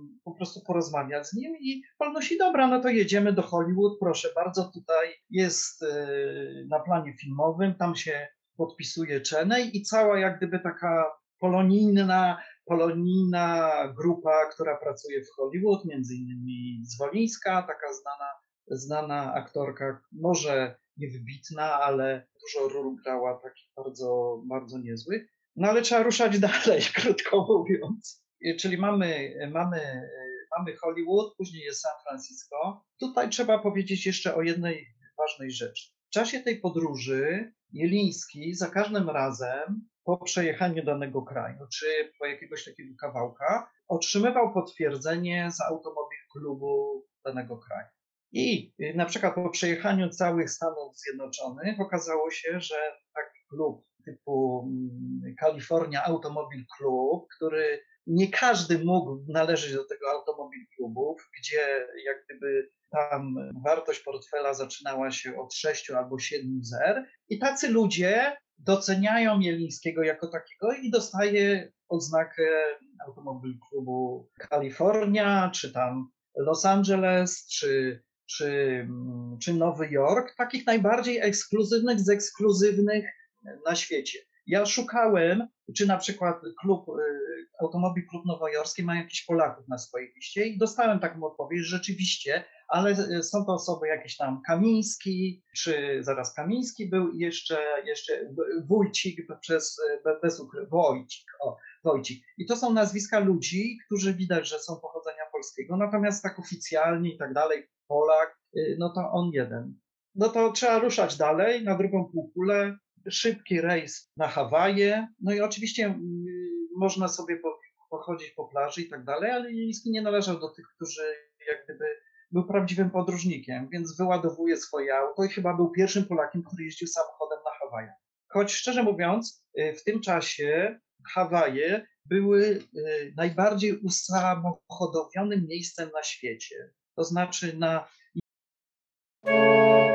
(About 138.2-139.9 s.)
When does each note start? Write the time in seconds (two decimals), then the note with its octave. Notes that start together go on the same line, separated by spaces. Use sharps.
139.26 C#3 A3 C#5